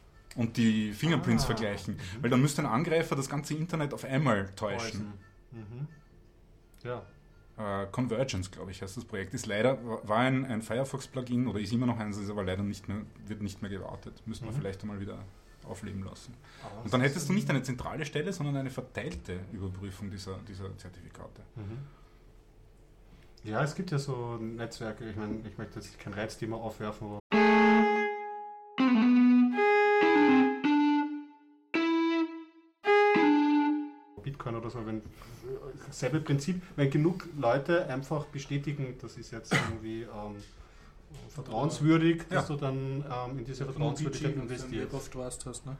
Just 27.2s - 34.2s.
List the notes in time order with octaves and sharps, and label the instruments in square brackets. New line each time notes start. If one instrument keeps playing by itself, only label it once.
[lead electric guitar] A3 [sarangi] G#4
[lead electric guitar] C4
B3
A3
B3
[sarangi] G#4
[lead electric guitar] E4
D4
C4
D4
E4
[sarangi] G#4
[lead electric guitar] E4
D4